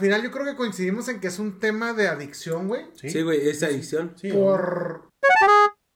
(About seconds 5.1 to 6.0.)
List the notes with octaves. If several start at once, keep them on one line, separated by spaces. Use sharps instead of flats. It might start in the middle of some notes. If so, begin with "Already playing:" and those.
C#5
F#5
A5
G4
G#4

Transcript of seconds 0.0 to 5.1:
final yo creo que coincidimos en que es un tema de adicción, güey. Sí, güey, es adicción. Sí, por,